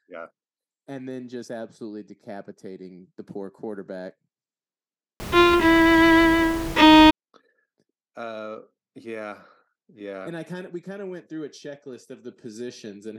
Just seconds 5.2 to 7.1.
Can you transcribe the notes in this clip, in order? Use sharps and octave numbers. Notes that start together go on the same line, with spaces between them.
F4
E4
D#4